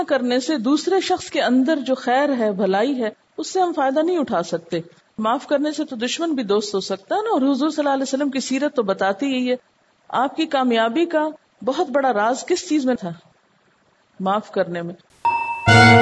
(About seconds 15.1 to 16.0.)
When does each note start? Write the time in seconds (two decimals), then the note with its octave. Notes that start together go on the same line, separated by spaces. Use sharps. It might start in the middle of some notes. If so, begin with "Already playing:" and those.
15.25 A#5
15.67 A2 A#3 F5 F#5